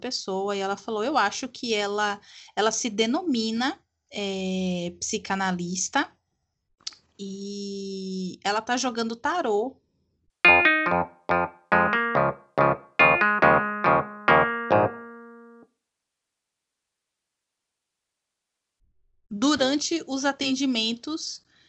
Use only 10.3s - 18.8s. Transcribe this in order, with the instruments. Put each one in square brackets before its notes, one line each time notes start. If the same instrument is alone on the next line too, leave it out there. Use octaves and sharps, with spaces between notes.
[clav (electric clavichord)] F2 F3 F4
D#4
F3
F2
F2 F3
F2 F3 G#3
A#3
C#2 C#3 F3
C#2 C#3 F3
D#2 C#3 F3 F4
G#3
D#2 C#3 F3 G#3
D#2 C#3 F3
D#2 C#3 F3 A#3
A#1 G#2 D#3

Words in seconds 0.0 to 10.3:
pessoa, e ela falou, eu acho que ela, ela se denomina é, psicanalista e ela tá jogando tarô